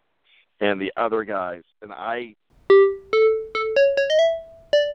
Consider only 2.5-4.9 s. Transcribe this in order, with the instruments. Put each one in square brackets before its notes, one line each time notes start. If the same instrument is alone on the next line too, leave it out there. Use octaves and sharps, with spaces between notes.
[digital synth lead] G4
A4
A4
C#5
C#5
D#5
E5
D5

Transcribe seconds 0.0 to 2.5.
And the other guys, and I